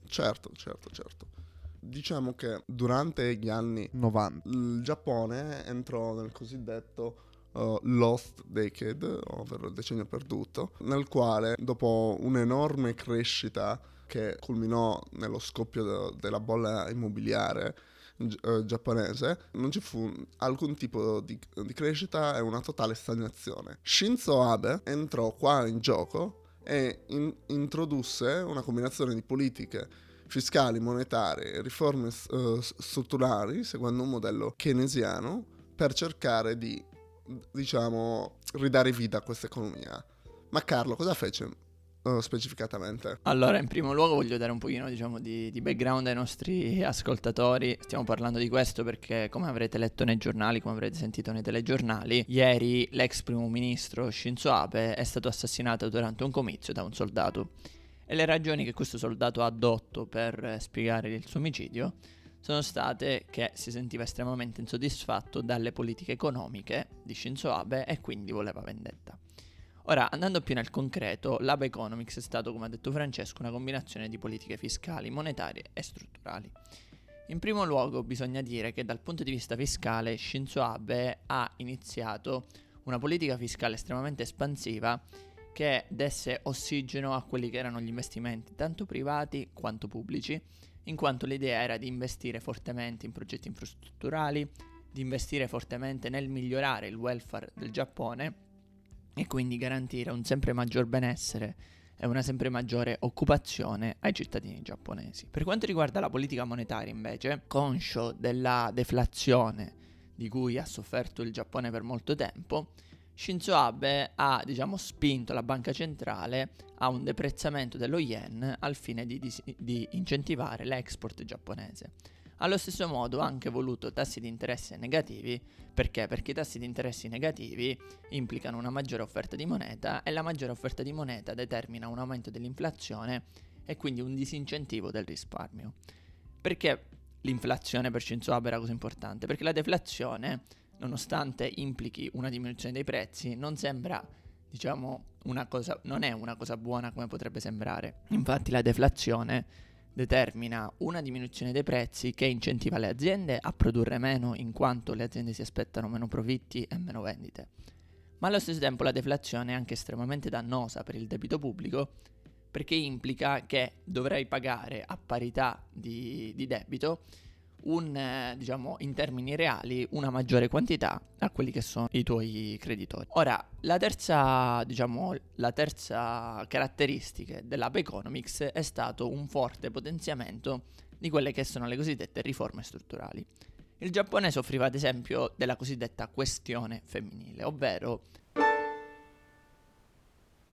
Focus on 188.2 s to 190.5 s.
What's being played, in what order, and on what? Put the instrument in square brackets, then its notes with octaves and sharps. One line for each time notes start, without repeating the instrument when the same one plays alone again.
[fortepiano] D4 A4 A5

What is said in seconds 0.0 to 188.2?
Certo, certo, certo. Diciamo che durante gli anni 90 il Giappone entrò nel cosiddetto uh, Lost Decade, ovvero il decennio perduto, nel quale dopo un'enorme crescita che culminò nello scoppio de- della bolla immobiliare eh, giapponese, non ci fu alcun tipo di, di crescita e una totale stagnazione. Shinzo Abe entrò qua in gioco e in- introdusse una combinazione di politiche fiscali, monetarie, riforme eh, strutturali, seguendo un modello keynesiano, per cercare di, diciamo, ridare vita a questa economia. Ma Carlo, cosa fece uh, specificatamente? Allora, in primo luogo voglio dare un pochino, diciamo, di, di, background ai nostri ascoltatori. Stiamo parlando di questo perché, come avrete letto nei giornali, come avrete sentito nei telegiornali, ieri l'ex primo ministro Shinzo Abe è stato assassinato durante un comizio da un soldato. E le ragioni che questo soldato ha addotto per spiegare il suo omicidio sono state che si sentiva estremamente insoddisfatto dalle politiche economiche di Shinzo Abe e quindi voleva vendetta. Ora, andando più nel concreto, l'Abe Economics è stato, come ha detto Francesco, una combinazione di politiche fiscali, monetarie e strutturali. In primo luogo bisogna dire che dal punto di vista fiscale Shinzo Abe ha iniziato una politica fiscale estremamente espansiva che desse ossigeno a quelli che erano gli investimenti tanto privati quanto pubblici, in quanto l'idea era di investire fortemente in progetti infrastrutturali, di investire fortemente nel migliorare il welfare del Giappone e quindi garantire un sempre maggior benessere e una sempre maggiore occupazione ai cittadini giapponesi. Per quanto riguarda la politica monetaria invece, conscio della deflazione di cui ha sofferto il Giappone per molto tempo, Shinzo Abe ha diciamo, spinto la banca centrale a un deprezzamento dello yen al fine di, di, di incentivare l'export giapponese. Allo stesso modo ha anche voluto tassi di interesse negativi, perché? Perché i tassi di interessi negativi implicano una maggiore offerta di moneta e la maggiore offerta di moneta determina un aumento dell'inflazione e quindi un disincentivo del risparmio. Perché l'inflazione per Shinzo Abe era così importante? Perché la deflazione, nonostante implichi una diminuzione dei prezzi, non sembra diciamo una cosa non è una cosa buona come potrebbe sembrare. Infatti la deflazione determina una diminuzione dei prezzi che incentiva le aziende a produrre meno in quanto le aziende si aspettano meno profitti e meno vendite. Ma allo stesso tempo la deflazione è anche estremamente dannosa per il debito pubblico perché implica che dovrai pagare a parità di, di debito un, eh, diciamo, in termini reali, una maggiore quantità a quelli che sono i tuoi creditori. Ora, la terza, diciamo, la terza caratteristica dell'App Economics è stato un forte potenziamento di quelle che sono le cosiddette riforme strutturali. Il Giappone soffriva ad esempio della cosiddetta questione femminile, ovvero